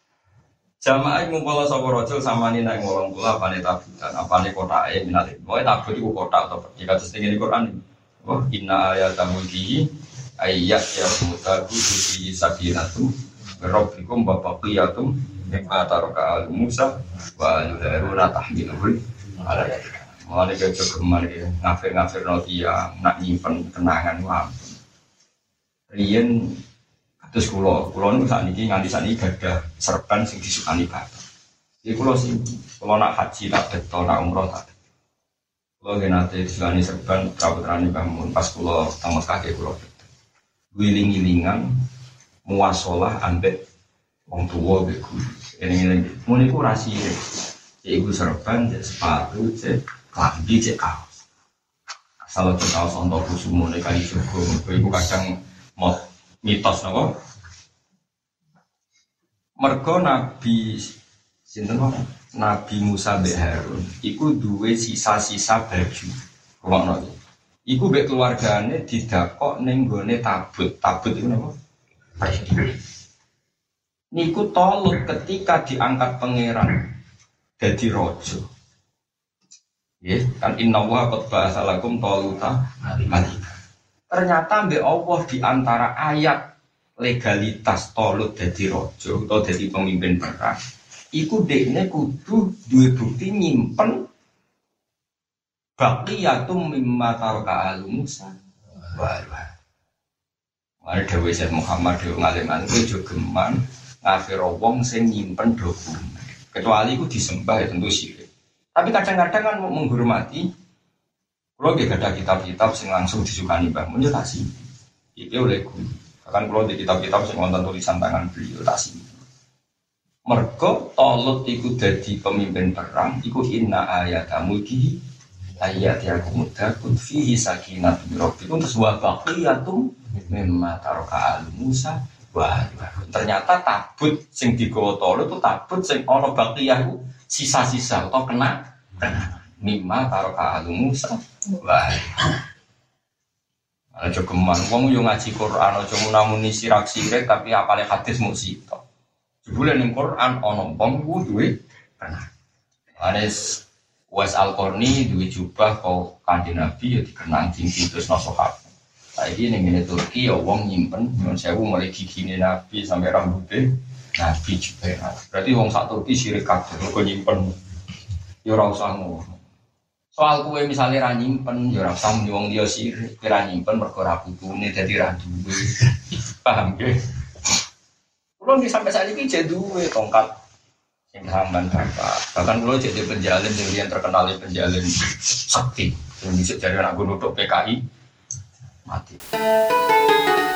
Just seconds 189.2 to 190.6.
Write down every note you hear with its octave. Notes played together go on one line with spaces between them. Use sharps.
A3
B4
A4
G#4
F#4
F#4